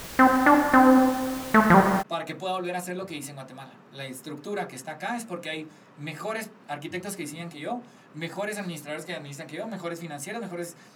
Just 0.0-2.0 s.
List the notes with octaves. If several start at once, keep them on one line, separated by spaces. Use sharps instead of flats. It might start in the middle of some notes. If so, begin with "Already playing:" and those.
C4
D4
C4
A3
F3
G3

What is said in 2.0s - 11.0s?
para que pueda volver a hacer lo que hice en Guatemala. La estructura que está acá es porque hay mejores arquitectos que diseñan que yo, mejores administradores que administran que yo, mejores financieros, mejores